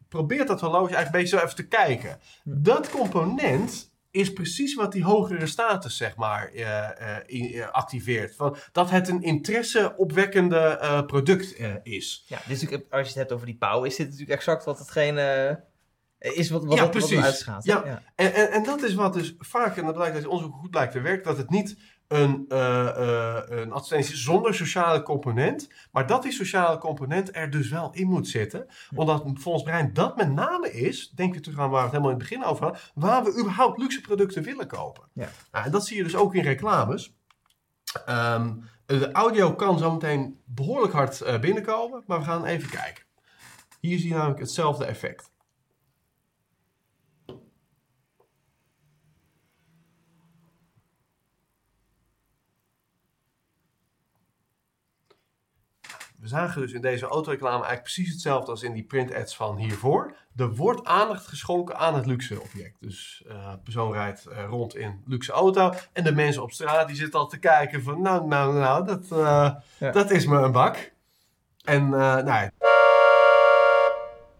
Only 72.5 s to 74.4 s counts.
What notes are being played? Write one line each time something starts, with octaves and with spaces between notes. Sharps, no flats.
A#4 C#5 D5 F5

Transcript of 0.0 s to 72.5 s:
probeert dat horloge eigenlijk een beetje zo even te kijken. Dat component is precies wat die hogere status, zeg maar, in, activeert. Van, dat het een interesseopwekkende product is. Ja, dus als je het hebt over die pauw, is dit natuurlijk exact wat hetgene is wat, wat, ja, precies. wat uitgaat. Ja. ja. En, en, en, dat is wat dus vaak, en dat blijkt dat onderzoek goed blijkt te werken, dat het niet een, uh, uh, een advertentie zonder sociale component, maar dat die sociale component er dus wel in moet zitten. Omdat volgens brein dat met name is, denk je terug aan waar we het helemaal in het begin over hadden, waar we überhaupt luxe producten willen kopen. Ja. Nou, en dat zie je dus ook in reclames. Um, de audio kan zo meteen behoorlijk hard uh, binnenkomen, maar we gaan even kijken. Hier zie je namelijk hetzelfde effect. We zagen dus in deze autoreclame eigenlijk precies hetzelfde als in die print ads van hiervoor. Er wordt aandacht geschonken aan het luxe object. Dus uh, persoon rijdt uh, rond in luxe auto en de mensen op straat die zitten al te kijken van nou, nou, nou, dat, uh, ja. dat is me een bak. En uh, nou ja,